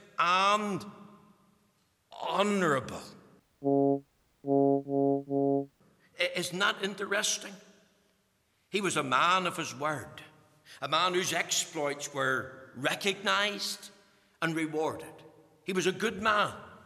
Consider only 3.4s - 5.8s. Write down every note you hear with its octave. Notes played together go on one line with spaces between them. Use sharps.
C#3
C#3
C#3
C#3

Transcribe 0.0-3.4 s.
and honourable.